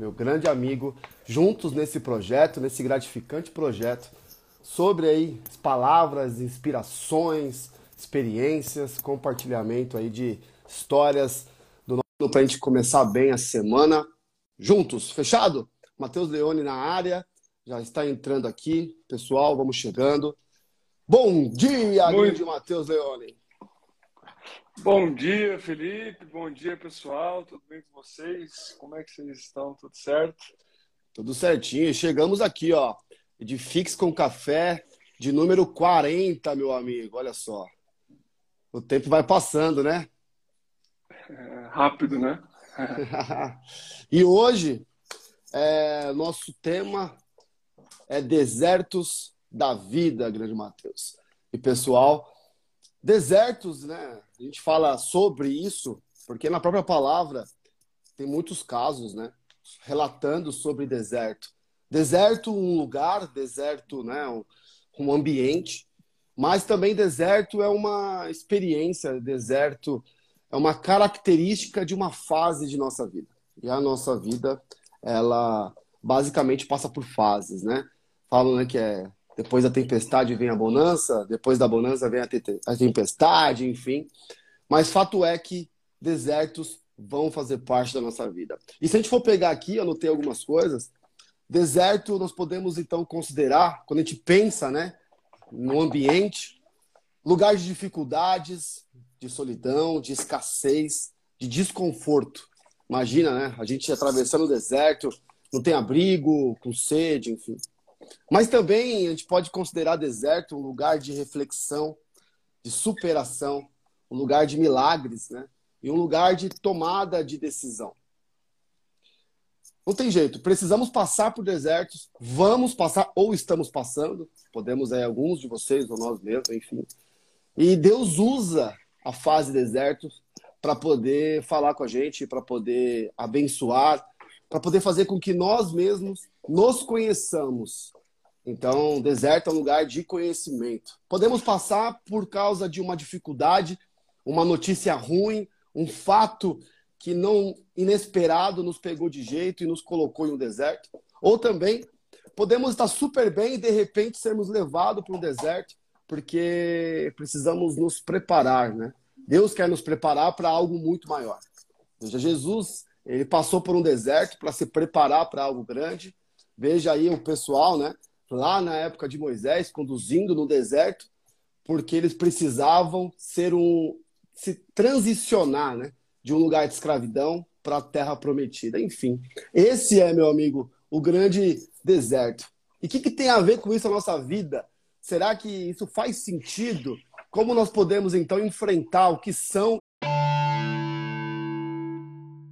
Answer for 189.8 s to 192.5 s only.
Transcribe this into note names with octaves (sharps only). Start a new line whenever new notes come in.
D3 E4 A5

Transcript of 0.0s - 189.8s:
meu grande amigo, juntos nesse projeto, nesse gratificante projeto, sobre aí as palavras, inspirações, experiências, compartilhamento aí de histórias do nosso para a gente começar bem a semana juntos. Fechado? Matheus Leone na área, já está entrando aqui. Pessoal, vamos chegando. Bom dia, Muito... grande Matheus Leone. Bom dia, Felipe. Bom dia, pessoal. Tudo bem com vocês? Como é que vocês estão? Tudo certo? Tudo certinho. Chegamos aqui, ó. Edifix com café de número 40, meu amigo. Olha só. O tempo vai passando, né? É, rápido, né? e hoje, é, nosso tema é desertos da vida, grande Mateus. E pessoal, desertos, né? A gente fala sobre isso porque na própria palavra tem muitos casos, né? Relatando sobre deserto. Deserto, um lugar, deserto, né? Um, um ambiente. Mas também deserto é uma experiência, deserto é uma característica de uma fase de nossa vida. E a nossa vida, ela basicamente passa por fases, né? Falam né, que é depois da tempestade vem a bonança, depois da bonança vem a tempestade, enfim. Mas fato é que desertos vão fazer parte da nossa vida. E se a gente for pegar aqui, eu anotei algumas coisas. Deserto nós podemos então considerar, quando a gente pensa, né, no ambiente, lugar de dificuldades, de solidão, de escassez, de desconforto. Imagina, né? A gente atravessando o deserto, não tem abrigo, com sede, enfim. Mas também a gente pode considerar deserto um lugar de reflexão, de superação, um lugar de milagres, né? E um lugar de tomada de decisão. Não tem jeito, precisamos passar por desertos, vamos passar ou estamos passando, podemos aí alguns de vocês ou nós mesmos, enfim. E Deus usa a fase deserto para poder falar com a gente, para poder abençoar, para poder fazer com que nós mesmos nos conheçamos. Então, deserto é um lugar de conhecimento. Podemos passar por causa de uma dificuldade, uma notícia ruim, um fato que não inesperado nos pegou de jeito e nos colocou em um deserto, ou também podemos estar super bem e de repente sermos levados para um deserto porque precisamos nos preparar, né? Deus quer nos preparar para algo muito maior. Veja, Jesus, ele passou por um deserto para se preparar para algo grande. Veja aí o pessoal, né? Lá na época de Moisés, conduzindo no deserto, porque eles precisavam ser um se transicionar, né? de um lugar de escravidão para a terra prometida. Enfim, esse é, meu amigo, o grande deserto. E o que, que tem a ver com isso a nossa vida? Será que isso faz sentido? Como nós podemos então enfrentar o que são